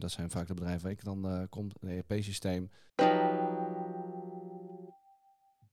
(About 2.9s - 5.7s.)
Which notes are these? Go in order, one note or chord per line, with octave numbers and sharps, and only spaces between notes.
F3 F#3 D#4 G4 B4 G5